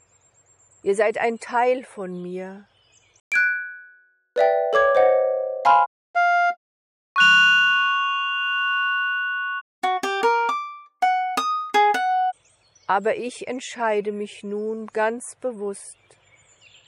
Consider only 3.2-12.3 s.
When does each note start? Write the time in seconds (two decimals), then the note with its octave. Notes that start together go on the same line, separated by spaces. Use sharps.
3.32 F#6 G#6 D7
4.36 B4 D5 E5 G5
4.73 A4 C#5 D6 G#6
4.95 C5 D#5 F#5
5.65 F5 G#5 B5 C6 F6
6.15 F5
7.16 C#6 F#6 F7
9.83 F#4
10.03 G4
10.23 A#4
10.49 D6
11.02 F#5
11.37 D#6
11.74 G#4
11.94 F#5